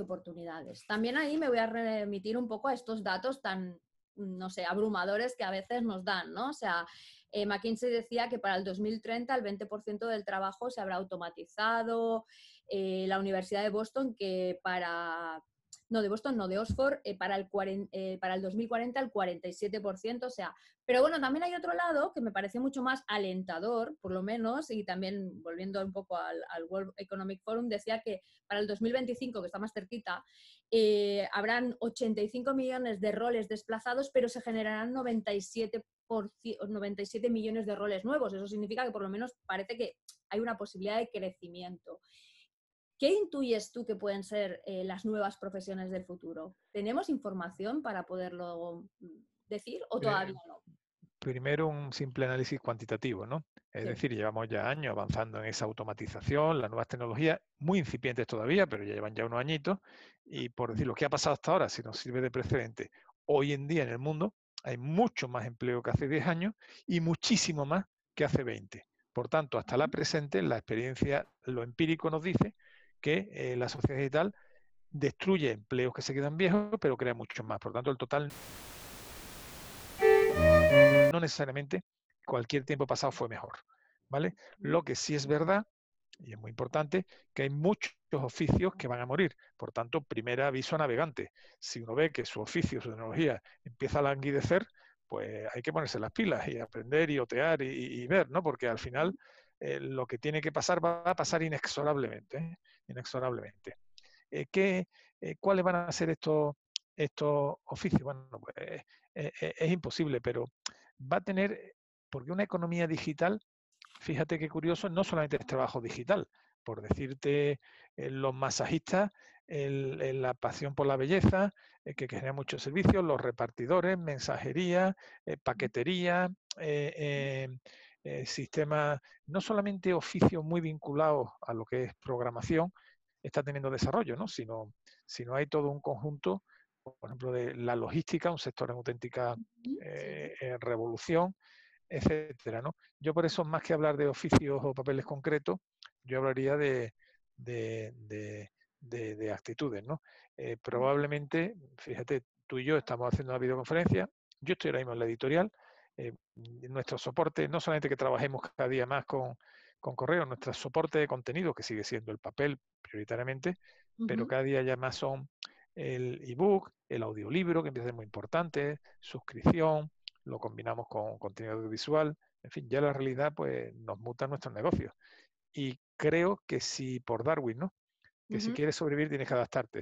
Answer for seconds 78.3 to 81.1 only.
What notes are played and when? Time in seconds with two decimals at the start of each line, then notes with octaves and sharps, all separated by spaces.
79.99 G4 A4
80.34 E2 D#5
80.73 C#3 D5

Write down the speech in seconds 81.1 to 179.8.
no necesariamente cualquier tiempo pasado fue mejor. ¿vale? Lo que sí es verdad, y es muy importante, que hay muchos oficios que van a morir. Por tanto, primer aviso a navegante. Si uno ve que su oficio, su tecnología empieza a languidecer, pues hay que ponerse las pilas y aprender y otear y, ver, ¿no? Porque al final eh, lo que tiene que pasar va a pasar inexorablemente, ¿eh? inexorablemente. Eh, ¿qué, eh, ¿cuáles van a ser estos, estos oficios? Bueno, pues eh, es imposible, pero va a tener, porque una economía digital, fíjate qué curioso, no solamente es trabajo digital, por decirte, los masajistas, la pasión por la belleza, que genera muchos servicios, los repartidores, mensajería, paquetería, sistemas, no solamente oficios muy vinculados a lo que es programación, está teniendo desarrollo, ¿no? Sino, no hay todo un conjunto, por ejemplo, de la logística, un sector en auténtica eh, revolución, etcétera, ¿no? Yo por eso, más que hablar de oficios o papeles concretos, yo hablaría de, de, actitudes, ¿no? Eh, probablemente, fíjate, tú y yo estamos haciendo una videoconferencia, yo estoy ahora mismo en la editorial, eh, nuestro soporte, no solamente que trabajemos cada día más con, con correo, nuestro soporte de contenido, que sigue siendo el papel prioritariamente, pero cada día ya más son el ebook, el audiolibro, que empieza a ser muy importante, suscripción, lo combinamos con contenido audiovisual, en fin, ya la realidad pues nos muta nuestros negocios. Y creo que si por Darwin, ¿no? Que si quieres sobrevivir tienes que adaptarte,